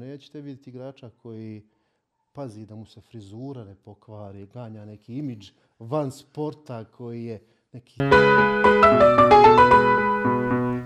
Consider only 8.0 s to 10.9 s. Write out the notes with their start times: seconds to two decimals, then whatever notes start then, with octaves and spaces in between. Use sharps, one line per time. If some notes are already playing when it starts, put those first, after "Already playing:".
Already playing: C#3
8.11 G#3 B4 B5
8.38 G#3
8.64 G#3 B4 B5
8.83 E5 E6
8.91 B2
9.00 D5 D6
9.18 B2 D5 D6
9.31 G#4 G#5
9.44 B2 A4 A5
9.58 B4 B5
9.71 G#3 B4 B5
9.98 G#3
10.24 B2
10.51 B2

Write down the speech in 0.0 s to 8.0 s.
nećete vidjeti igrača koji pazi da mu se frizura ne pokvari, ganja neki imidž van sporta koji je neki